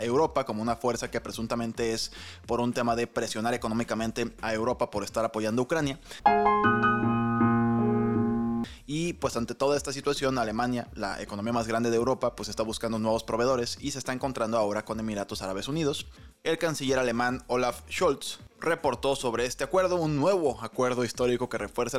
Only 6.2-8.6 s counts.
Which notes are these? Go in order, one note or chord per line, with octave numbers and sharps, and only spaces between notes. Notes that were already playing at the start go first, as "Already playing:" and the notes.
G#3 F5 G#5
G#5 C6
A#2 D#6 F#6
D#6 F#6
A#2
A#2
G#3
A#2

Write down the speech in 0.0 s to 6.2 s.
Europa como una fuerza que presuntamente es por un tema de presionar económicamente a Europa por estar apoyando a Ucrania.